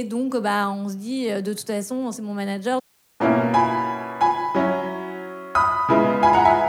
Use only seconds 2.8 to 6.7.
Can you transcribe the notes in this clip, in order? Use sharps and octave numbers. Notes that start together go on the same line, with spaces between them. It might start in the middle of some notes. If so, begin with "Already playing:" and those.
B2 A#3 C#4 E4
G#5 B5
G#5 B5
F#3 C#4 E4
B5 D#6
C#3 G#3 B3 E4
G#5 B5
F#5 A#5
E5 G#5